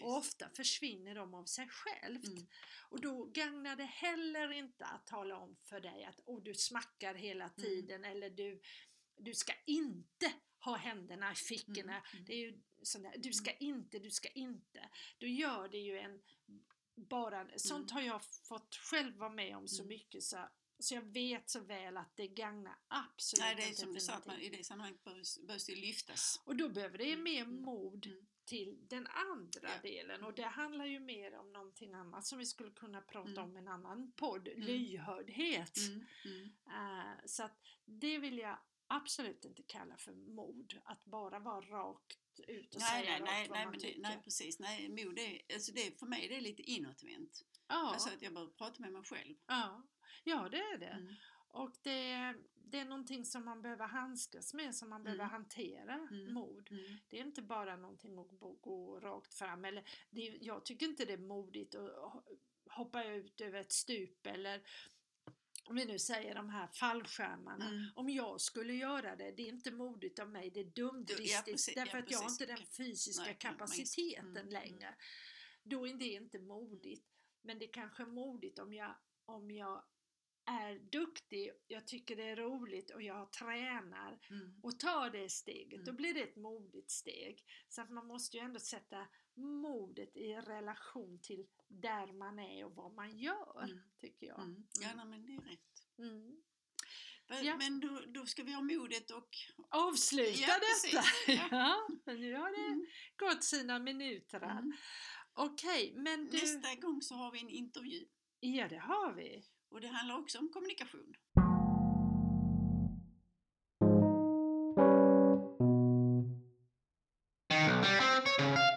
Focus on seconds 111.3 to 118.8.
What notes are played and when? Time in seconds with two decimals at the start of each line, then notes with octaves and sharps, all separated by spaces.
111.37 F#1 F3 G#3 A#3
113.81 G#2 F3 G#3
114.02 D#4
114.77 G3 C#4 B4 C#5
115.60 B2
117.51 D#3
117.66 B1
117.83 G3
118.00 C4
118.26 C#5
118.39 C#3
118.56 F5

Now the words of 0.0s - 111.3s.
och ofta försvinner de av sig självt. Mm. Och då gagnar det heller inte att tala om för dig att oh, du smackar hela tiden eller du du ska inte ha händerna i fickorna. Mm, mm. Det är ju sån där, du ska inte, du ska inte. Då gör det ju en bara, sånt har jag fått själv vara med om så Mm. mycket så, så jag vet så väl att det gagnar absolut Nej, det är inte som du sa, att man, i det sammanhanget behövs, det lyftas. Och då behöver det Mm, mer mm, mod mm. till den andra Ja. delen och det handlar ju mer om någonting annat som vi skulle kunna prata Mm. om i en annan podd, Mm. lyhördhet. Eh, så att det vill jag absolut inte kalla för mod, att bara vara rakt ut och Nej, säga nej, nej, vad nej, man det, nej, precis. Nej, mod är, alltså det, för mig är det lite inåtvänt. ja, Alltså att jag behöver prata med mig själv. ja. Ja, det är det. Mm. Och det, det är någonting som man behöver handskas med, som man behöver Mm. hantera, Mm. mod. Mm. Det är inte bara någonting att gå, gå rakt fram. Eller det, är- jag tycker inte det är modigt att ho- hoppa ut över ett stup eller om vi nu säger de här fallskärmarna. Mm. Om jag skulle göra det, det är inte modigt av mig, det är dumdristigt Ja, därför ja, att jag har inte den fysiska Nej, kapaciteten mm, längre. Då är det inte modigt. Men det är kanske modigt om jag, om jag är duktig, jag tycker det är roligt och jag tränar Mm. och tar det steget, då Mm. blir det ett modigt steg. Så att man måste ju ändå sätta modet i relation till där man är och vad man gör, Mm. tycker jag. Mm. Ja, nej, men det är rätt. Mm. Men, Ja. men då, då ska vi ha modet och... Avsluta Ja, detta! Ja. Ja, nu har det Mm. gått sina minuter. Mm. Okej, men du... Nästa gång så har vi en intervju. Ja, det har vi. Och det handlar också om kommunikation.